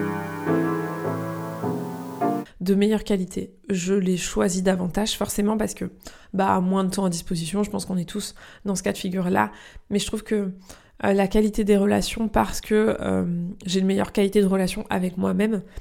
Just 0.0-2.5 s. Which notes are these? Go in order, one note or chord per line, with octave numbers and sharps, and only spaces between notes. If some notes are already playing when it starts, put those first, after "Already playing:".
Already playing: G2 E3 G#3
G#2 E3 A3 C4 E4
A2 E3 A3 C4 E4
C3 F3 G#3 B3 D#4
D3 G3 A#3 D4 F4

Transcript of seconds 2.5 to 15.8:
de meilleure qualité. Je les choisis davantage forcément parce que bah moins de temps à disposition, je pense qu'on est tous dans ce cas de figure-là, mais je trouve que euh, la qualité des relations parce que euh, j'ai une meilleure qualité de relation avec moi-même